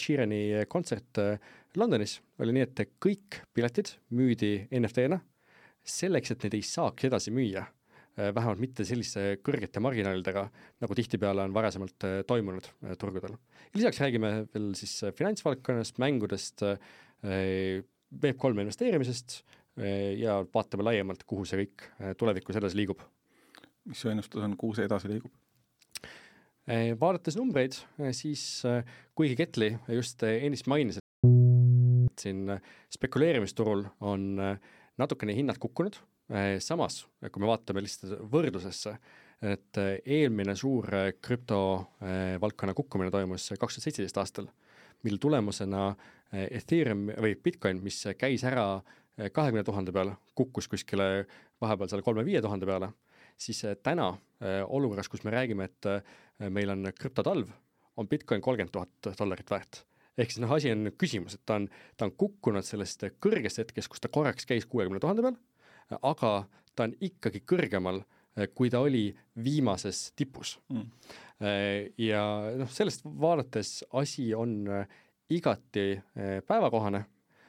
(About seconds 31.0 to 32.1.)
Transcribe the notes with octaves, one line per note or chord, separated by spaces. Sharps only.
B2